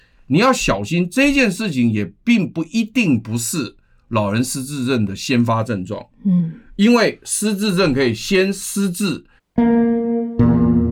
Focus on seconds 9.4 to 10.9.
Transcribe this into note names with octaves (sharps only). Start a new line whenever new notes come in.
A#3
E2 A#2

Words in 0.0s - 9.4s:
你要小心这件事情，也并不一定不是。老人失智症的先发症状，嗯，因为失智症可以先失智，